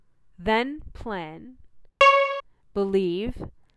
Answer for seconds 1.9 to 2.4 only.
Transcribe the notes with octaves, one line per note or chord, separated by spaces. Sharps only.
C#5